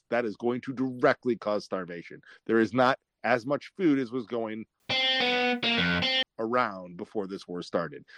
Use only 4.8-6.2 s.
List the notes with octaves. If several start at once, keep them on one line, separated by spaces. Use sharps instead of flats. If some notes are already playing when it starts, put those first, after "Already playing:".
C4
B3
A#3
F2
C4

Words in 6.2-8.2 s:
around before this war started.